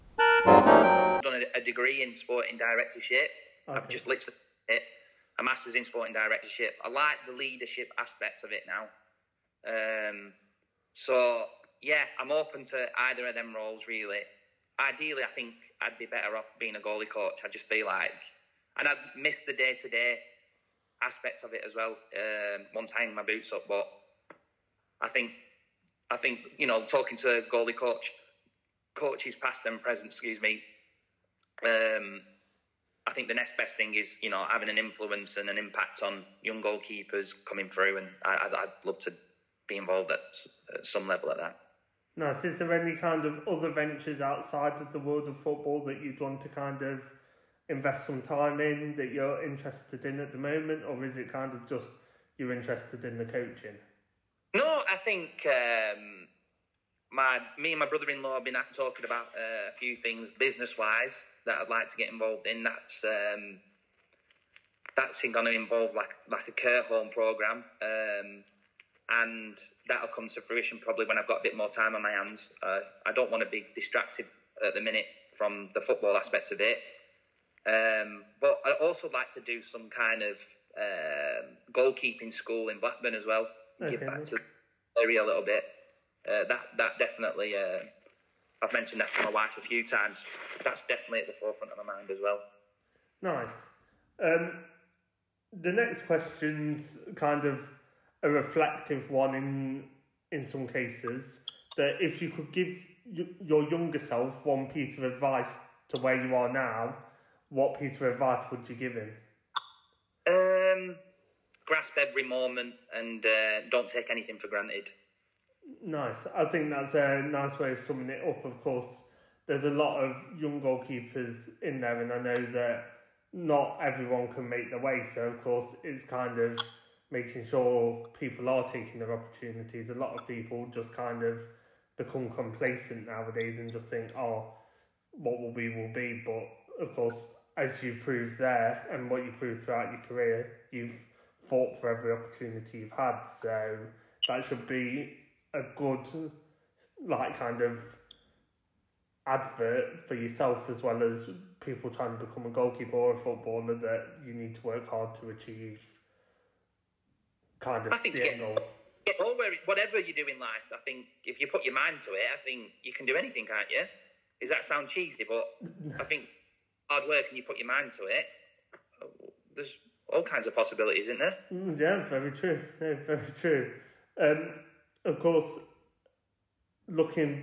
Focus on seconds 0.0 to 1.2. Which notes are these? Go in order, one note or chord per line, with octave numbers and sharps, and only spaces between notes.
A#4 A5 F#6
F2 G#2 F#3 G3 F4
F3 G3 A3 A#3 C#4 D#4
F#3 G5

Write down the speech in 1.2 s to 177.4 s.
done a, a degree in sporting directorship. I've just literally a master's in sporting directorship. I like the leadership aspect of it now. Um, so yeah, I'm open to either of them roles really. Ideally, I think I'd be better off being a goalie coach. I just feel like, and I'd miss the day to day aspect of it as well. Um, once I hang my boots up, but I think I think you know, talking to a goalie coach, coaches past and present, excuse me. Um, I think the next best thing is you know having an influence and an impact on young goalkeepers coming through, and I, I'd love to be involved at, some level at that. Nice. Is there any kind of other ventures outside of the world of football that you'd want to kind of invest some time in that you're interested in at the moment, or is it kind of just you're interested in the coaching? No, I think um, my me and my brother-in-law have been talking about uh, a few things business-wise that I'd like to get involved in. That's um, that's going to involve like like a care home program, um, and that'll come to fruition probably when I've got a bit more time on my hands. Uh, I don't want to be distracted at the minute from the football aspect of it. Um, but I'd also like to do some kind of um goalkeeping school in Blackburn as well. Give Okay. back to the area a little bit. Uh, that that definitely. Uh, I've mentioned that to my wife a few times. That's definitely at the forefront of my mind as well. Nice. Um, the next question's kind of a reflective one in in some cases. That if you could give your younger self one piece of advice to where you are now, what piece of advice would you give him? Um, grasp every moment and uh, don't take anything for granted. Nice. I think that's a nice way of summing it up. Of course, there's a lot of young goalkeepers in there, and I know that not everyone can make the way. So, of course, it's kind of making sure people are taking their opportunities. A lot of people just kind of become complacent nowadays and just think, oh, what will be, will be. But, of course, as you proved there and what you proved throughout your career, you've fought for every opportunity you've had. So, that should be a good, like, kind of advert for yourself as well as people trying to become a goalkeeper or a footballer that you need to work hard to achieve kind of I think the get, end goal. get over it, whatever you do in life, I think if you put your mind to it, I think you can do anything, can't you? Does that sound cheesy? But I think hard work and you put your mind to it, there's all kinds of possibilities, isn't there? Mm, yeah, very true. No, very true. Um, of course, looking